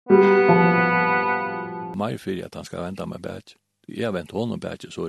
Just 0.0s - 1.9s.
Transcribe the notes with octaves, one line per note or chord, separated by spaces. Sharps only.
G3 B3
F3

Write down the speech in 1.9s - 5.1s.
meg for at han skal vente meg bæt jeg vent hånden på ikke så